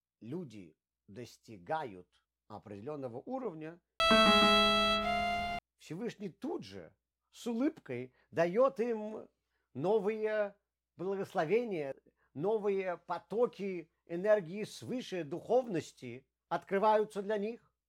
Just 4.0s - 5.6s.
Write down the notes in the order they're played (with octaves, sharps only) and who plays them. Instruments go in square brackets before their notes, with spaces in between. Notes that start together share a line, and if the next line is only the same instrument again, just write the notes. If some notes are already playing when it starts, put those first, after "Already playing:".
Already playing: [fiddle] E5
[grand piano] A3
G#3
G#3
[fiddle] F5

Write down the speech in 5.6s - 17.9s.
Всевышний тут же с улыбкой дает им новые благословения, новые потоки энергии свыше, духовности открываются для них.